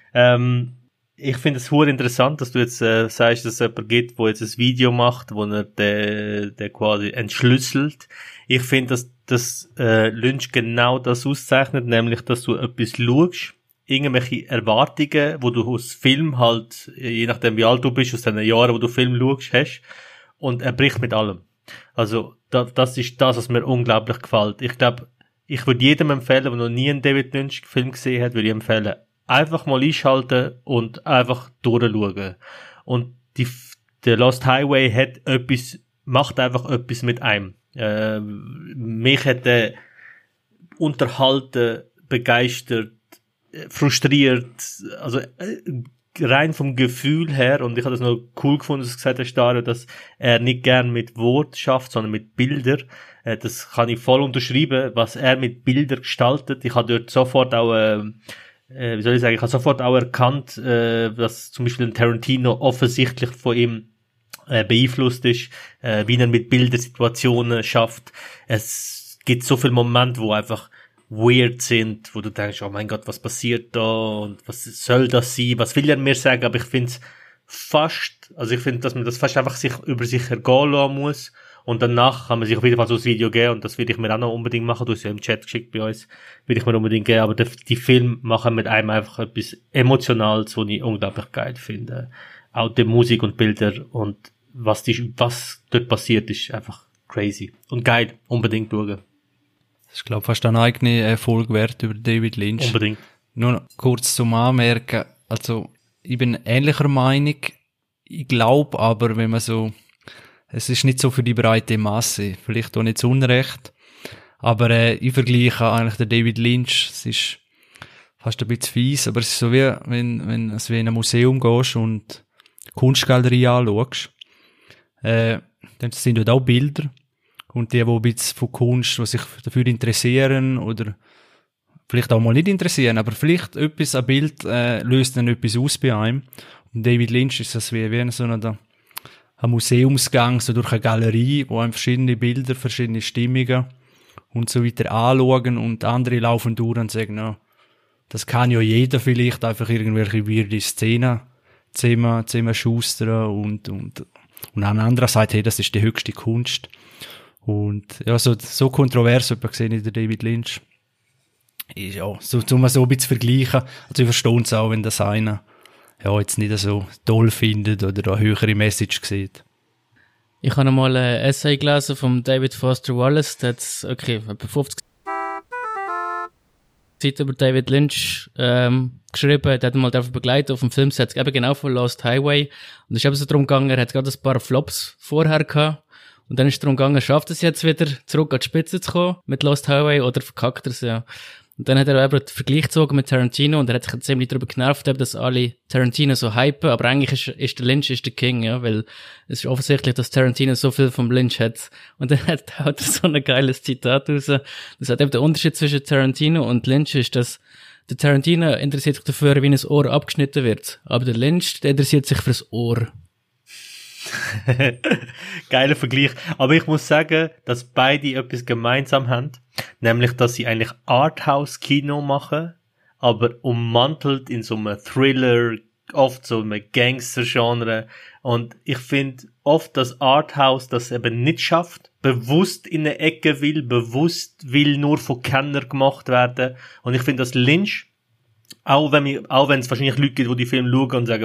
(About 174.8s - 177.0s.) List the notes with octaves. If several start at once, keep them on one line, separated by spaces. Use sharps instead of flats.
E4 G4
B4
A4
G4
F4 A4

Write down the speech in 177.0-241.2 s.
Seiten über David Lynch ähm, geschrieben, der hat ihn mal dafür begleitet auf dem Filmset, eben genau von Lost Highway. Und es ist eben so darum gegangen, er hat gerade ein paar Flops vorher gehabt Und dann ist es darum gegangen, schafft es jetzt wieder zurück an die Spitze zu kommen mit Lost Highway oder verkackt er es ja? Und dann hat er eben den Vergleich gezogen mit Tarantino und er hat sich ziemlich darüber genervt, dass alle Tarantino so hypen, aber eigentlich ist, ist der Lynch ist der King, ja, weil es ist offensichtlich, dass Tarantino so viel vom Lynch hat. Und dann hat er so ein geiles Zitat raus. Das hat eben der Unterschied zwischen Tarantino und Lynch ist, dass der Tarantino interessiert sich dafür, wie ein Ohr abgeschnitten wird. Aber der Lynch, der interessiert sich fürs Ohr. Geiler Vergleich. Aber ich muss sagen, dass beide etwas gemeinsam haben. Nämlich, dass sie eigentlich Arthouse-Kino machen, aber ummantelt in so einem Thriller, oft so einem Gangster-Genre. Und ich finde oft, dass Arthouse das eben nicht schafft, bewusst in eine Ecke will, bewusst will nur von Kenner gemacht werden. Und ich finde, dass Lynch auch wenn wir, auch wenn es wahrscheinlich Leute gibt, die die Filme schauen und sagen,